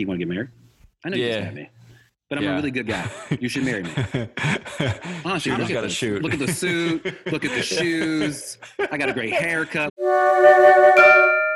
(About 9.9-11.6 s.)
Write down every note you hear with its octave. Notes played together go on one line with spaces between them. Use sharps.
F#4 D5
D#5 F6 D7